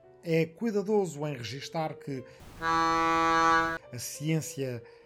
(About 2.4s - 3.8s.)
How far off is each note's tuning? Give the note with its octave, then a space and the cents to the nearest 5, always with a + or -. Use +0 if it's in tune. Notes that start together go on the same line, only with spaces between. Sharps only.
E3 -10